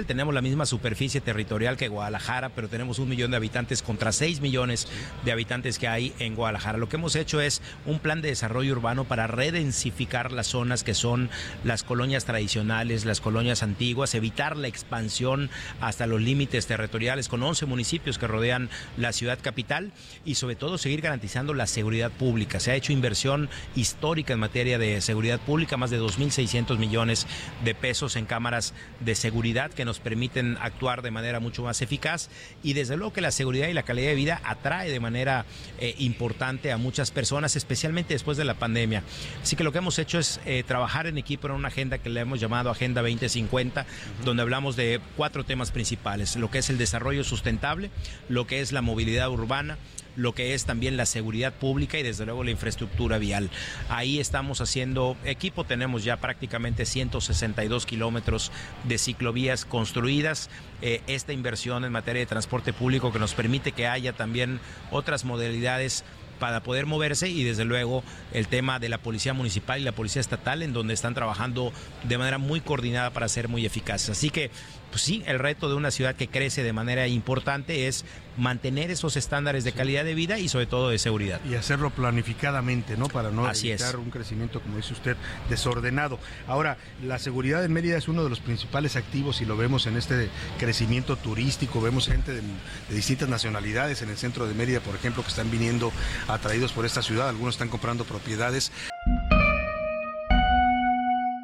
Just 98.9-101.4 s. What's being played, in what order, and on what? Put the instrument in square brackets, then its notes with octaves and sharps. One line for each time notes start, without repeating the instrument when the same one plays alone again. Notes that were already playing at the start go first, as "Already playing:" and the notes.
Already playing: [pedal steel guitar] F5
[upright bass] B3
[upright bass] A#3 [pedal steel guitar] D#5
[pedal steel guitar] D5
D#5
[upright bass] B3 [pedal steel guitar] F#5